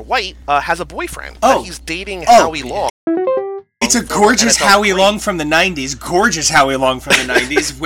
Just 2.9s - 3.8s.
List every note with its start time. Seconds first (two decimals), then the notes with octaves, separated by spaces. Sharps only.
3.07 E4
3.17 F#4
3.27 C5
3.37 G4